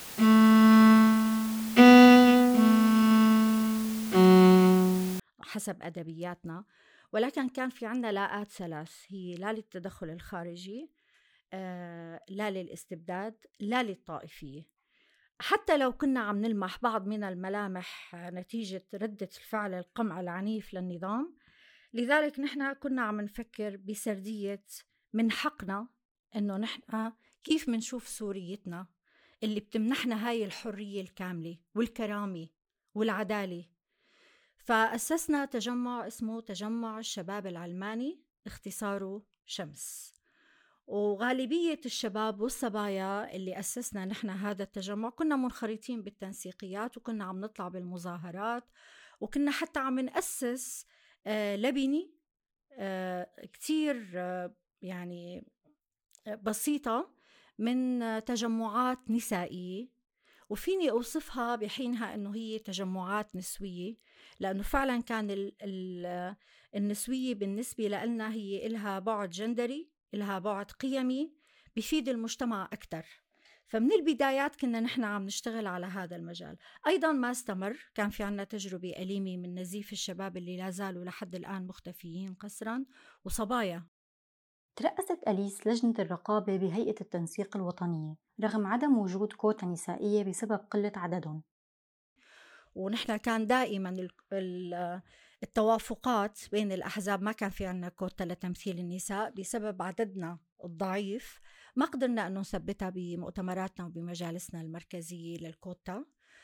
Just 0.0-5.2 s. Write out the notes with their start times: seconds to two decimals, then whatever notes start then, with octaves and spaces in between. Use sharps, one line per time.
0.19 A3
1.76 B3
2.56 A3
4.12 F#3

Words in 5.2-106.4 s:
حسب أدبياتنا ولكن كان في عنا لاءات ثلاث هي لا للتدخل الخارجي آه، لا للاستبداد لا للطائفية. حتى لو كنا عم نلمح بعض من الملامح نتيجة ردة الفعل القمع العنيف للنظام لذلك نحن كنا عم نفكر بسردية من حقنا إنه نحن كيف منشوف سوريتنا اللي بتمنحنا هاي الحرية الكاملة والكرامة والعدالة. فأسسنا تجمع اسمه تجمع الشباب العلماني اختصاره شمس. وغالبية الشباب والصبايا اللي أسسنا نحن هذا التجمع كنا منخرطين بالتنسيقيات وكنا عم نطلع بالمظاهرات وكنا حتى عم نأسس آه لبنة آه كتير آه يعني بسيطة من تجمعات نسائية. وفيني أوصفها بحينها أنه هي تجمعات نسوية لأنه فعلا كان ال ال النسوية بالنسبة لنا هي إلها بعد جندري إلها بعد قيمي بفيد المجتمع أكثر فمن البدايات كنا نحن عم نشتغل على هذا المجال. أيضا ما استمر كان في عنا تجربة أليمة من نزيف الشباب اللي لا زالوا لحد الآن مختفيين قسرا وصبايا. ترأست أليس لجنة الرقابة بهيئة التنسيق الوطنية. رغم عدم وجود كوتا نسائية بسبب قلة عددهم. ونحن كان دائما التوافقات بين الأحزاب ما كان في عنا كوتا لتمثيل النساء بسبب عددنا الضعيف. ما قدرنا أن نثبتها بمؤتمراتنا وبمجالسنا المركزية للكوتا.